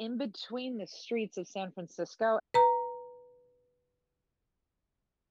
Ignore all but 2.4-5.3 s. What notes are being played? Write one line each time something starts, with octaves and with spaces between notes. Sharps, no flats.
B4 A#5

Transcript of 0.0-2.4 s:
in between the streets of San Francisco